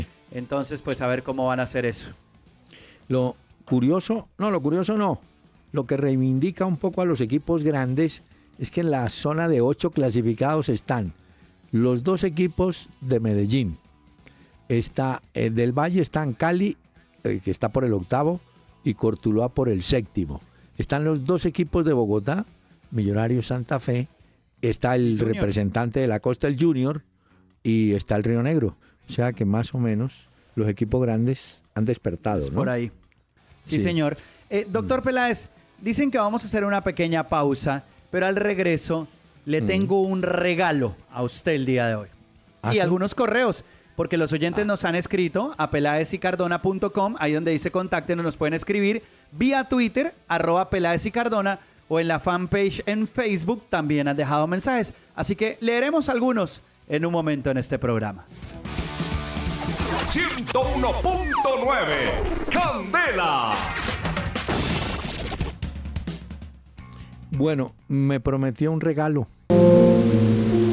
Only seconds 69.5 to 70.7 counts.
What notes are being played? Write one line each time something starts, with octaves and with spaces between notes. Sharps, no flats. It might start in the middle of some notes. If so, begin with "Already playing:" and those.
Already playing: A2 F3 G3
A#3
A2
F4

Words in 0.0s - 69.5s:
Entonces, pues a ver cómo van a hacer eso. Lo curioso, no, lo curioso no. Lo que reivindica un poco a los equipos grandes es que en la zona de ocho clasificados están los dos equipos de Medellín. Está el eh, del Valle están Cali, eh, que está por el octavo, y Cortuluá por el séptimo. Están los dos equipos de Bogotá, Millonarios Santa Fe, está el representante de la costa, el Junior, y está el Río Negro. O sea que más o menos los equipos grandes han despertado. ¿no? Por ahí. Sí, señor. Eh, doctor Peláez, dicen que vamos a hacer una pequeña pausa, pero al regreso le mm. tengo un regalo a usted el día de hoy. ¿Ah, y algunos correos porque los oyentes ah. nos han escrito a pelaesicardona.com, ahí donde dice contáctenos, nos pueden escribir vía Twitter, arroba Cardona, o en la fanpage en Facebook también han dejado mensajes. Así que leeremos algunos en un momento en este programa. 101.9 Candela. Bueno, me prometió un regalo.